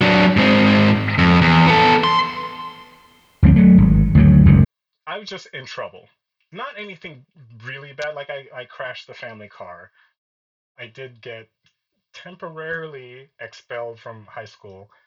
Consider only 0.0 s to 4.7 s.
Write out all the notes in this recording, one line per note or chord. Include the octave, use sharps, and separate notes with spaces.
F#3 D4
G#2 C4
F2
E2
B3 A4
C6
D2 G2 F3 C4
F#3 A3
G#1
D2 G2 F#3
F#1 C#2 F#2 D#3